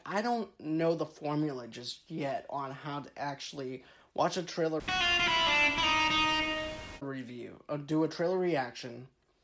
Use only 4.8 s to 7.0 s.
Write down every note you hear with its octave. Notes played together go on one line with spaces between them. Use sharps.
F#4
F4
F4
E4
D4
E4
D#4
D#4